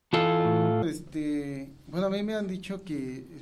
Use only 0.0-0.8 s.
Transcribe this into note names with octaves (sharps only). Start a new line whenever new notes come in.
E3 F4 A4
A2